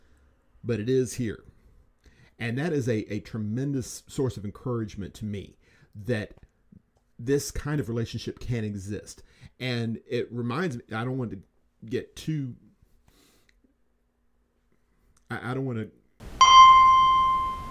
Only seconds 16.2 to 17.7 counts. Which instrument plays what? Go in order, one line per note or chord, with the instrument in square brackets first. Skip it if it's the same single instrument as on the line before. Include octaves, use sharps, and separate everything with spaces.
[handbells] C6